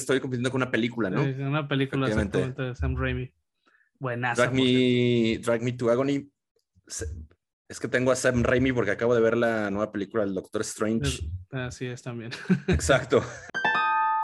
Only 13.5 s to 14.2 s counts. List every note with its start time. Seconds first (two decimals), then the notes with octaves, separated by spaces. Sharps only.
13.54 G6
13.64 A5
13.74 D#6